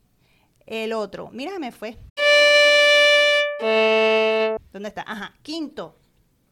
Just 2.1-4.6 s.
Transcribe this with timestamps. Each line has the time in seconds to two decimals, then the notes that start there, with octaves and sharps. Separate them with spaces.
2.20 D5
3.62 A3